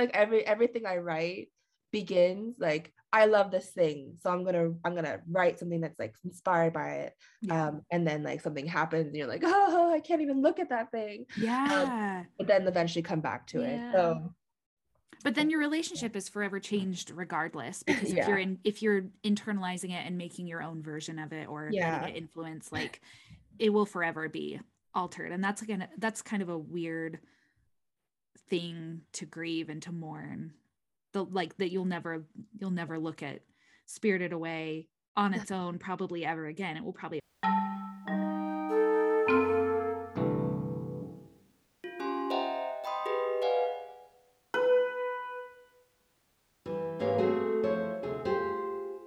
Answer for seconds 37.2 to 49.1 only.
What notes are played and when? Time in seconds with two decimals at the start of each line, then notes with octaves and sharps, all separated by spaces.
37.43 G3 A5 E6
38.07 G3 D#4 G5
38.70 A4
39.27 F#2 A#3 C4 F6
40.16 C2 G2 D3 E3 A3
41.84 F4
42.00 C#4 G4 G#5 C6
42.30 C5 D#5 E5 F#5 G5 A#5
42.84 D#5 G5 B5 C6 D#6
43.05 G4 G#4 B4 D#5
43.42 B4 D5 F5 F#5 G#5
44.54 B4
46.66 E3 G3
46.99 G#2 E3 A#3 G4 C#5 F5
47.18 A3 C4 F#4 G#4
47.63 F3 E4 C5 C#5
48.03 D2 C3 G#4
48.25 F4 G4 G#4 C5